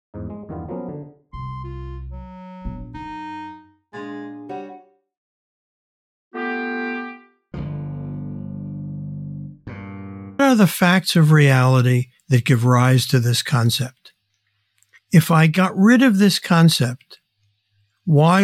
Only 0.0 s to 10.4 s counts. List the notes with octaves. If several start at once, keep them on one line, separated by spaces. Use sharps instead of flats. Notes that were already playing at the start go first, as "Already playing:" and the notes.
E2 G#2 D#4
G#3
E2 G2 D#3 G3 B3 F4
F3 F#3 A#3 B3 C#4
D3
C2 C6
F4
F#3
A#1 B3
F#2 D#4
A#2 G#3 D4 G#4 C6 A6
G3 F#4 C#5 F#5
A3 B3 F4 G4
G1 C2 D3 F3
G2 A#2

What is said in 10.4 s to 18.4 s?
are the facts of reality that give rise to this concept? If I got rid of this concept, why